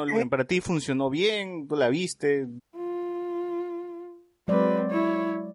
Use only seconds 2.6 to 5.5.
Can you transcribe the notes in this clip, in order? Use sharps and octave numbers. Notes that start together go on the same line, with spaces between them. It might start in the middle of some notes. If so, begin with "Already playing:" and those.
F4
F#3 G#3 C4 B4 D5
E4 C#5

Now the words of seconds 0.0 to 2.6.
Luen? Para ti funcionó bien, tú la viste,